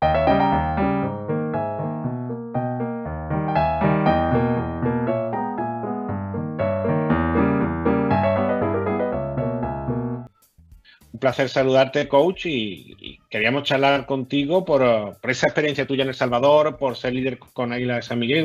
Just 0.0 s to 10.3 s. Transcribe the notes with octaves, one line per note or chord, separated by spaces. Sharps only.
D#2 D#5 G5
C#5 E5
C#3 G3 D#5 G5
G5 A#5
D#2
C#3 G3
G#2
D#3 A#3
G#2 E5 G#5
D#3 A#3
B2
A#3
B2 D#5 G5
A#3
D#2
D#3 G3
G5
D#2 E5 G#5
D#3 G3
E2 D#5 G5
B2 A#3
E2
B2 A#3
A#2 C#5 E5
G#3 B3 G5 A#5
A#2 E5 G#5
G#3 B3
G2
D#3 A#3
G2 C#5 E5
D#3 A#3
E2
C#3 G3 A#3
E2
C#3 G3 A#3
G2 E5 G#5
C#5 E5
G3 B3 C#5 E5
B4 D#5
G2 E4 G#4
G4 A#4
G3 B3 E4 G#4
B4 D#5
C#2 C#5 E5
B2 A#3 C#5 E5
C#2 E5 G#5
B2 A#3